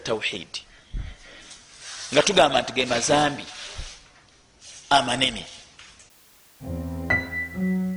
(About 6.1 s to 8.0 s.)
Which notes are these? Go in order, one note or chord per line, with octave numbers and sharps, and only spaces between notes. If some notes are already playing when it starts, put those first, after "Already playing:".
E2 C4
B6
F#3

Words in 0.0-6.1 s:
tawhidi nga tugamba nti ge mazambi amanene